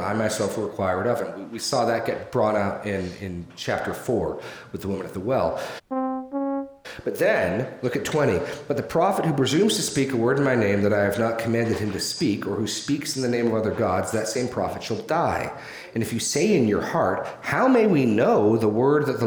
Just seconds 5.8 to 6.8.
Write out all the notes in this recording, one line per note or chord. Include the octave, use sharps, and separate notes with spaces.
C4
C#4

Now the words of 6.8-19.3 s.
But then, look at 20. But the prophet who presumes to speak a word in my name that I have not commanded him to speak, or who speaks in the name of other gods, that same prophet shall die. And if you say in your heart, How may we know the word that the